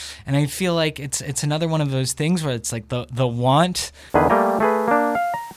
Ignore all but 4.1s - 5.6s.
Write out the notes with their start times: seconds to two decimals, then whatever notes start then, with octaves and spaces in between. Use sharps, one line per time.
4.14 E2 D3 D#3 G#4 B4
4.30 G3 A3 A#3 G5 G#5 A#5
4.60 A3 G#4 B4
4.88 A#3 D4
5.15 F5
5.34 A#5